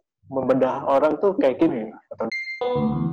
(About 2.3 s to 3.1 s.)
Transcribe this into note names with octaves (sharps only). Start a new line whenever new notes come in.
C7
B3
D2
E2